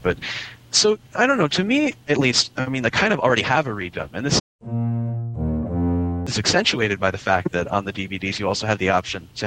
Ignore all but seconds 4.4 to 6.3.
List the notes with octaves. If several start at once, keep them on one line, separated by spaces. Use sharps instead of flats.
A#2
D#2
F2